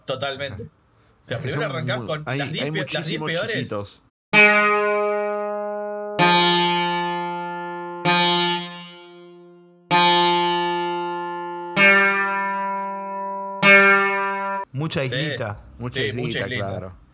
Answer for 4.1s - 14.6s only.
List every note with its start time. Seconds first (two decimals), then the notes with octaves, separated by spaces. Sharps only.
4.33 G#3
6.19 F3
8.05 F3
9.91 F3
11.77 G3
13.63 G3